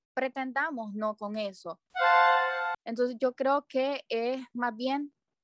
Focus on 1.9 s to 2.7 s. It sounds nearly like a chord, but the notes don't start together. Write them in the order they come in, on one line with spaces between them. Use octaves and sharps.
F#5 F5 C5 A5